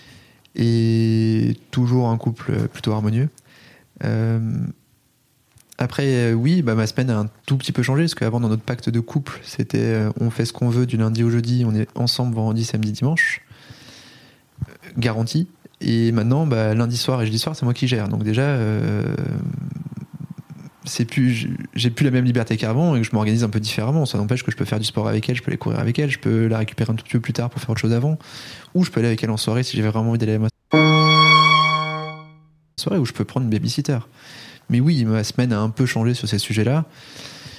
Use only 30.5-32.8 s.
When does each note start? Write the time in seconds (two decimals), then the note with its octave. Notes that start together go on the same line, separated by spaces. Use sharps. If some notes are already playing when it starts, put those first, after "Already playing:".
30.73 D#3 C#6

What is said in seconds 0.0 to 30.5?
Et toujours un couple plutôt harmonieux. Euh, après, euh, oui, bah, ma semaine a un tout petit peu changé, parce qu'avant, dans notre pacte de couple, c'était on fait ce qu'on veut du lundi au jeudi, on est ensemble vendredi, samedi, dimanche. Garanti. Et maintenant, bah, lundi soir et jeudi soir, c'est moi qui gère. Donc déjà, c'est plus, j'ai plus la même liberté qu'avant et que je m'organise un peu différemment. Ça n'empêche que je peux faire du sport avec elle, je peux aller courir avec elle, je peux la récupérer un tout petit peu plus tard pour faire autre chose avant, ou je peux aller avec elle en soirée si j'avais vraiment envie d'aller à ma